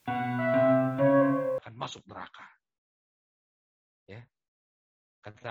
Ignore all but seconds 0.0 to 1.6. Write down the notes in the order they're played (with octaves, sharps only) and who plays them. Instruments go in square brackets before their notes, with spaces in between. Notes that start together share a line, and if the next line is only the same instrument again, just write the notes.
[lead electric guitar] B2 [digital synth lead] F#5
[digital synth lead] E5
[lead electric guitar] C3
[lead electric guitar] C#3 [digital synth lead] C#5
[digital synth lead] C5